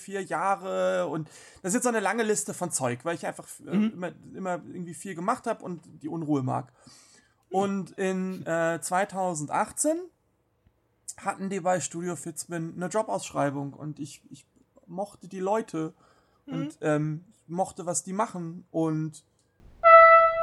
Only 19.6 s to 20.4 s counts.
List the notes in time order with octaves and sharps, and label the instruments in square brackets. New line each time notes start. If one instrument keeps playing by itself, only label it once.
[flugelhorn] E5